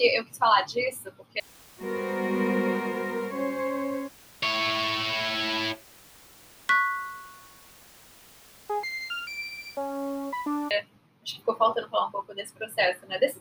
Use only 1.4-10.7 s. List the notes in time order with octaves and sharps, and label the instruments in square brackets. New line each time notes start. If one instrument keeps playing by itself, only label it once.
[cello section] G3 G#3 B3 F#4 A#4 C5
C#4 C5 C#5
[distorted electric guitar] E4 C#5
[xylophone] C#6 F#6 B6
[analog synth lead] G#4
C7
F6
D7
C#4
B5
D4